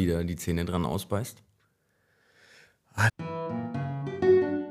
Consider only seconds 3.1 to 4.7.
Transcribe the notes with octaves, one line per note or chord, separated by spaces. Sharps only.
E3
A#2
C#3
G4
F#4
D4